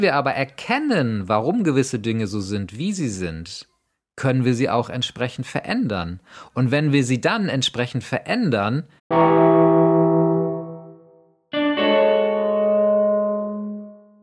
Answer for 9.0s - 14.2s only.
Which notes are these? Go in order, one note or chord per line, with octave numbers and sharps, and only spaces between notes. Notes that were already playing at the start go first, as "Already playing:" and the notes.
E3 G4 E5 A#5 C#6
D4 D5
G#3 F#4 A4 C#5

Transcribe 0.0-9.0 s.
wir aber erkennen, warum gewisse Dinge so sind, wie sie sind, können wir sie auch entsprechend verändern. Und wenn wir sie dann entsprechend verändern,